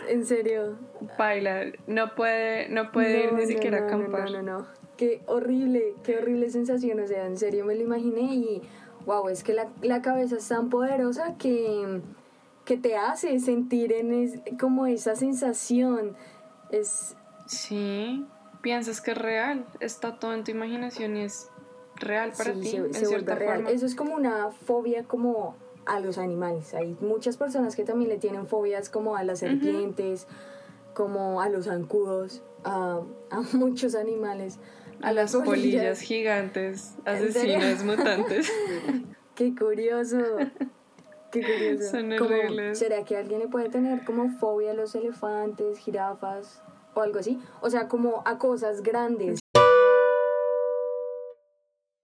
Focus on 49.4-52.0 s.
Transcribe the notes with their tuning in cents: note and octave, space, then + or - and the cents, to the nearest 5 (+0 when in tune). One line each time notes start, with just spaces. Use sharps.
B4 +0 D5 +0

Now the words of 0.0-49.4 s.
En serio. Paila, no puede, no puede ir ni no, siquiera a acampar. No, no, no. Qué horrible, qué horrible sensación. O sea, en serio me lo imaginé y wow, es que la, la cabeza es tan poderosa que, que te hace sentir en es- como esa sensación. Es, Sí, piensas que es real, está todo en tu imaginación y es real para sí, ti, se, se vuelve real. forma. Eso es como una fobia como a los animales. Hay muchas personas que también le tienen fobias como a las serpientes, como a los zancudos, a, a muchos animales. A las polillas gigantes, ¿En serio? asesinas, mutantes. Qué curioso. Qué curioso. Son horribles. ¿Será que alguien le puede tener como fobia a los elefantes, jirafas o algo así? O sea, como a cosas grandes.